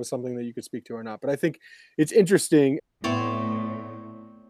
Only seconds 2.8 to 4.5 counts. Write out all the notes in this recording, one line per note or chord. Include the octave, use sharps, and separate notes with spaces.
A2 B3 C4 E4 C#5 D5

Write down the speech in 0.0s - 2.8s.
was something that you could speak to or not. But I think it's interesting,